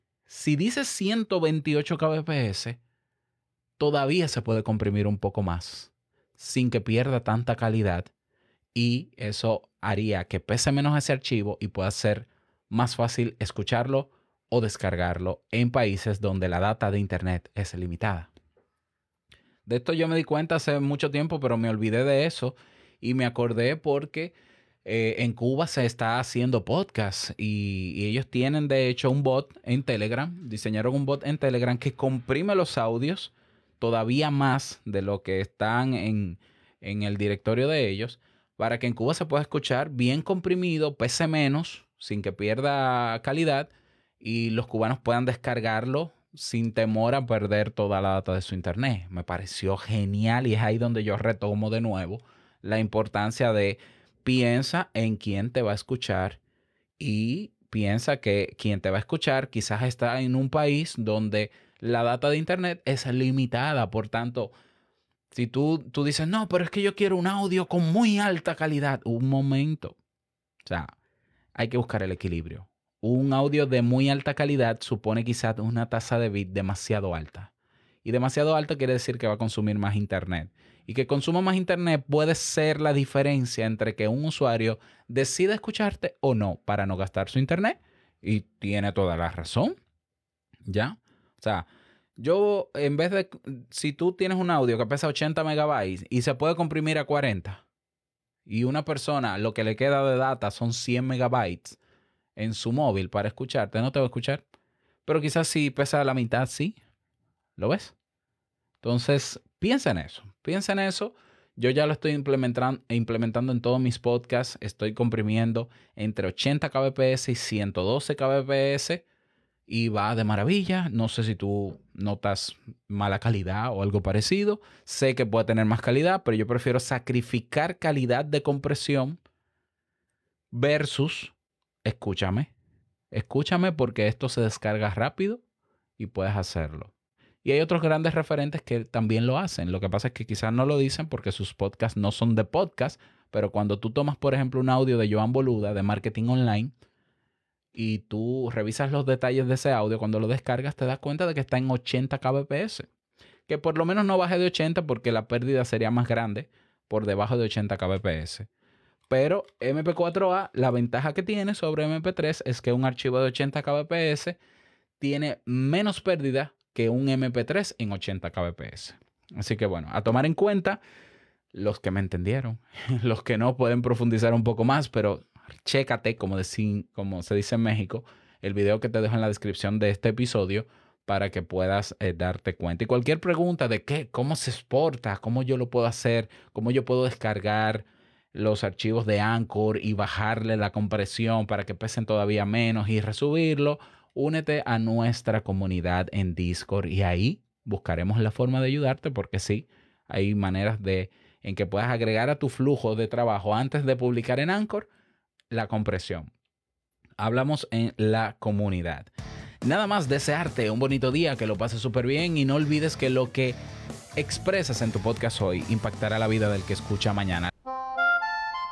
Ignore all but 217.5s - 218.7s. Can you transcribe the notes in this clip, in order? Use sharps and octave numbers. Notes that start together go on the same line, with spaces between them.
C4
F5
A5
C6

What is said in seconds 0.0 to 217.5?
si dice 128 kbps, todavía se puede comprimir un poco más, sin que pierda tanta calidad, y eso haría que pese menos ese archivo y pueda ser más fácil escucharlo o descargarlo en países donde la data de Internet es limitada. De esto yo me di cuenta hace mucho tiempo, pero me olvidé de eso y me acordé porque eh, en Cuba se está haciendo podcast y, ellos tienen de hecho un bot en Telegram, diseñaron un bot en Telegram que comprime los audios todavía más de lo que están en, en el directorio de ellos para que en Cuba se pueda escuchar bien comprimido, pese menos, sin que pierda calidad y los cubanos puedan descargarlo sin temor a perder toda la data de su internet. Me pareció genial y es ahí donde yo retomo de nuevo la importancia de piensa en quién te va a escuchar y piensa que quien te va a escuchar quizás está en un país donde la data de internet es limitada, por tanto, si tú, tú dices, no, pero es que yo quiero un audio con muy alta calidad, un momento. O sea, hay que buscar el equilibrio. Un audio de muy alta calidad supone quizás una tasa de bit demasiado alta. Y demasiado alta quiere decir que va a consumir más internet y que consuma más Internet puede ser la diferencia entre que un usuario decida escucharte o no para no gastar su Internet. Y tiene toda la razón. ¿Ya? O sea, yo en vez de, si tú tienes un audio que pesa 80 megabytes y se puede comprimir a 40, y una persona lo que le queda de data son 100 megabytes en su móvil para escucharte, no te va a escuchar. Pero quizás si pesa la mitad, sí. ¿Lo ves? Entonces, piensa en eso, piensa en eso. Yo ya lo estoy implementando, implementando en todos mis podcasts. Estoy comprimiendo entre 80 kbps y 112 kbps y va de maravilla. No sé si tú notas mala calidad o algo parecido. Sé que puede tener más calidad, pero yo prefiero sacrificar calidad de compresión versus, escúchame, escúchame porque esto se descarga rápido y puedes hacerlo. Y hay otros grandes referentes que también lo hacen. Lo que pasa es que quizás no lo dicen porque sus podcasts no son de podcast, pero cuando tú tomas, por ejemplo, un audio de Joan Boluda de marketing online y tú revisas los detalles de ese audio, cuando lo descargas te das cuenta de que está en 80 kbps. que por lo menos no baje de 80 porque la pérdida sería más grande por debajo de 80 kbps. Pero MP4A, la ventaja que tiene sobre MP3 es que un archivo de 80 kbps tiene menos pérdida que un MP3 en 80 kbps. Así que bueno, a tomar en cuenta los que me entendieron, los que no pueden profundizar un poco más, pero chécate, como, como se dice en México, el video que te dejo en la descripción de este episodio para que puedas eh, darte cuenta. Y cualquier pregunta de qué, cómo se exporta, cómo yo lo puedo hacer, cómo yo puedo descargar los archivos de Anchor y bajarle la compresión para que pesen todavía menos y resubirlo, únete a nuestra comunidad en Discord y ahí buscaremos la forma de ayudarte porque sí, hay maneras de en que puedas agregar a tu flujo de trabajo antes de publicar en Anchor la compresión. Hablamos en la comunidad. Nada más desearte un bonito día, que lo pases súper bien y no olvides que lo que expresas en tu podcast hoy impactará la vida del que escucha mañana.